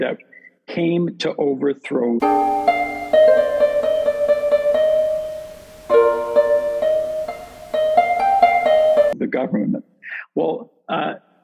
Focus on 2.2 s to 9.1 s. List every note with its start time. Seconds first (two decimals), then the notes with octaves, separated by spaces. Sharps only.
2.22 D4 G#4 G5
2.67 F5
3.13 D#5
3.28 C5
3.37 D5
3.60 D5
3.83 D#5
4.06 D5
4.28 D5
4.51 D5
4.74 D#5
5.89 F4 A#4 D5
6.36 D5
6.82 D#5
7.28 F5
7.74 D#5
7.97 F5
8.19 G5
8.42 F5
8.66 D#5
8.97 D5